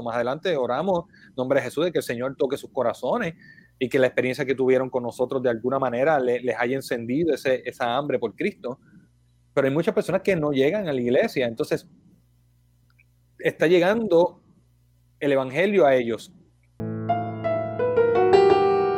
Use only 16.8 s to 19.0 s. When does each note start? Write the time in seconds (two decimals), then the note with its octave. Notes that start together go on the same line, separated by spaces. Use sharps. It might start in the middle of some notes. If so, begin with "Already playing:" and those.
Already playing: A2 E3
17.09 F5
17.44 E5
17.79 B4
17.97 A#4
18.15 F#4
18.33 G4
18.50 G4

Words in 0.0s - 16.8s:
Más adelante oramos, en nombre de Jesús, de que el Señor toque sus corazones y que la experiencia que tuvieron con nosotros de alguna manera les haya encendido ese, esa hambre por Cristo. Pero hay muchas personas que no llegan a la iglesia. Entonces, está llegando el Evangelio a ellos